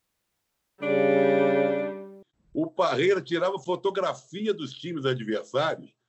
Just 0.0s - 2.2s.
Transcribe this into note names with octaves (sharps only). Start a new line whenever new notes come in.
C#3 G3 D4